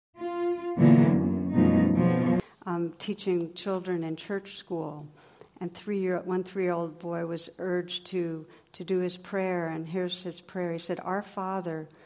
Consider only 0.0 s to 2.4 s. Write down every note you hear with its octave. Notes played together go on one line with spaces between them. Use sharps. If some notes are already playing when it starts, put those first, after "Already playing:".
F4
A#2 D3 E3 F#3 A#3 B3
F#2
F#2 B2 F3 G3 A3 D#4
F2 B2 F3 F#3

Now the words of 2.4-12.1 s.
um, teaching children in church school. And three year, one three year old boy was urged to, to do his prayer. And here's his prayer He said, Our Father,